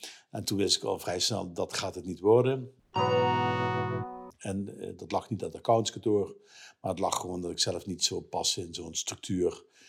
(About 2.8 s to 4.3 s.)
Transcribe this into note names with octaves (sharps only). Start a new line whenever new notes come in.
G#2 B2 E3 F#3 B3 F#4 A#5